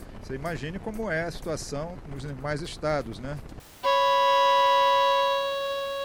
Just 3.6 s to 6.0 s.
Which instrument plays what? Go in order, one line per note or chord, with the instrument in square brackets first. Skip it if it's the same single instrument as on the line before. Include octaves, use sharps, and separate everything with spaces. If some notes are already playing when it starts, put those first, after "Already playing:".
[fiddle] C#5 [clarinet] B5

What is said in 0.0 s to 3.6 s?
você imagine como é a situação nos demais estados, né?